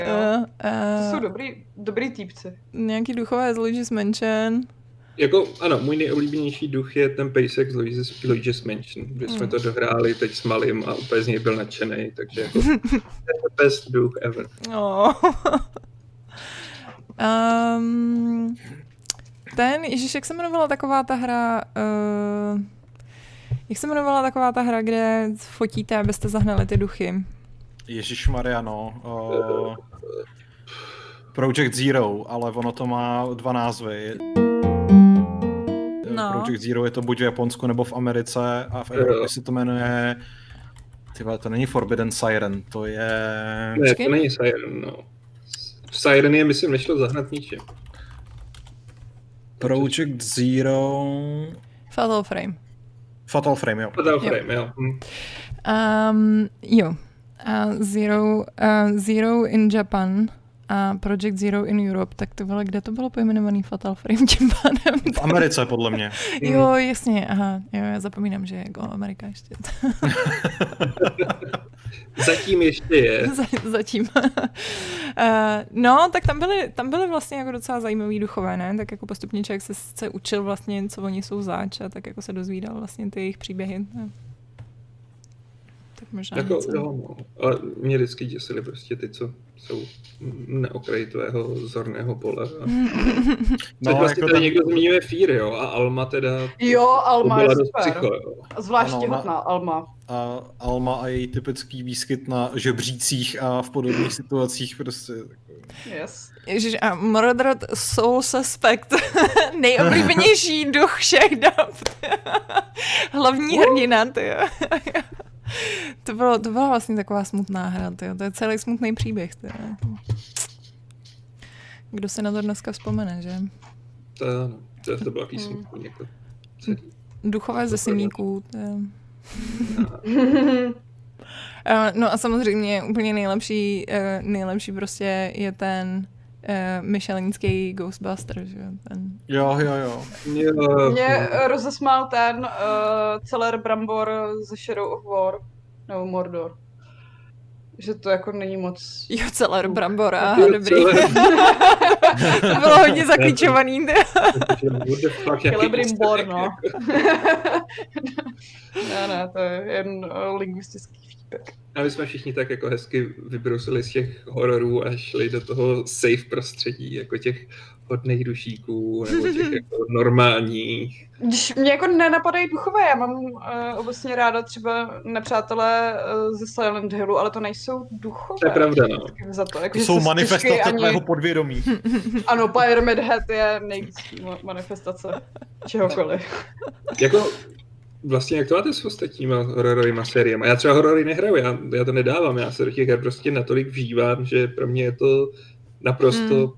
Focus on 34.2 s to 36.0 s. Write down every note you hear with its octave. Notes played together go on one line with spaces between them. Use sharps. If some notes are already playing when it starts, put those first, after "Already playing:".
Already playing: E4
A#3
F2
G3
F2
A#3
E4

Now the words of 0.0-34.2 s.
Uh, uh, to jsou dobrý, dobrý týpci. Nějaký duchové z Luigi's Mansion. Jako, ano, můj nejoblíbenější duch je ten Pejsek z Luigi's, Luigi's Mansion, že jsme to dohráli teď s malým a úplně z něj byl nadšený, takže jako, the best duch ever. Oh. um, ten, ježiš, jak se jmenovala taková ta hra, uh, jak se jmenovala taková ta hra, kde fotíte, abyste zahnali ty duchy? Ježíš Mariano. Uh... Project Zero, ale ono to má dva názvy.